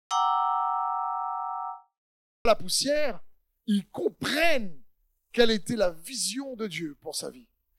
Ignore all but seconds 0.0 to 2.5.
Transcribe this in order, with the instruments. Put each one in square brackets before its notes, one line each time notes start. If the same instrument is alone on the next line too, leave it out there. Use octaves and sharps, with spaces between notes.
[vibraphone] F#5 G5 A#5 D6 E6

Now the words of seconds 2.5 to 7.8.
la poussière, il comprenne quelle était la vision de Dieu pour sa vie.